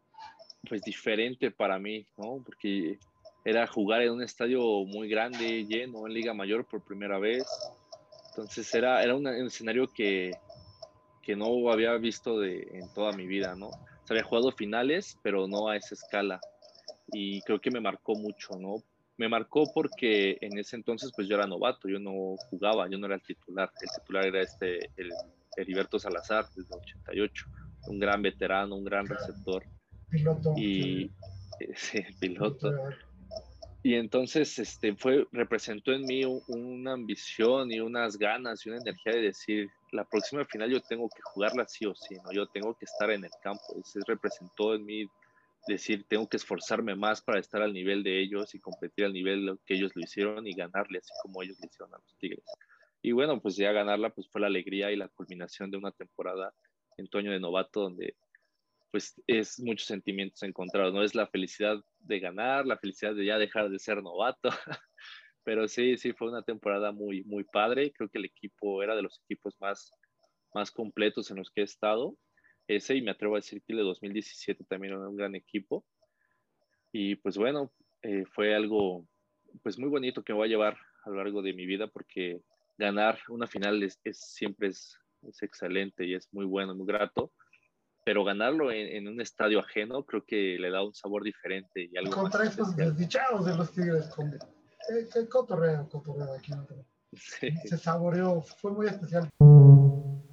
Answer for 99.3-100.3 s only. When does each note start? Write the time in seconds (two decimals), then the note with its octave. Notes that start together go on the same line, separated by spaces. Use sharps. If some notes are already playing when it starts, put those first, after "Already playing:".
99.40 D3
99.58 C#3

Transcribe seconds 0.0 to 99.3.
pues diferente para mí, ¿no? Porque era jugar en un estadio muy grande, lleno, en Liga Mayor por primera vez. Entonces era, era un escenario que, que no había visto de, en toda mi vida, ¿no? Se había jugado finales, pero no a esa escala. Y creo que me marcó mucho, ¿no? Me marcó porque en ese entonces pues yo era novato, yo no jugaba, yo no era el titular. El titular era este, el Heriberto Salazar, desde 88, un gran veterano, un gran receptor. Piloto. Y sí, piloto. Y entonces este, fue, representó en mí una ambición y unas ganas y una energía de decir, la próxima final yo tengo que jugarla sí o sí, ¿no? yo tengo que estar en el campo. Ese representó en mí decir, tengo que esforzarme más para estar al nivel de ellos y competir al nivel que ellos lo hicieron y ganarle así como ellos le hicieron a los Tigres. Y bueno, pues ya ganarla pues fue la alegría y la culminación de una temporada en tu año de novato donde pues es muchos sentimientos encontrados, ¿no? Es la felicidad de ganar, la felicidad de ya dejar de ser novato, pero sí, sí, fue una temporada muy, muy padre, creo que el equipo era de los equipos más, más completos en los que he estado, ese y me atrevo a decir que el de 2017 también era un gran equipo, y pues bueno, eh, fue algo pues muy bonito que me voy a llevar a lo largo de mi vida porque ganar una final es, es siempre es, es excelente y es muy bueno, muy grato pero ganarlo en, un estadio ajeno creo que le da un sabor diferente. Y algo Contra estos desdichados de los Tigres, con, eh, cotorreo, cotorreo aquí. ¿no? Se saboreó, fue muy especial.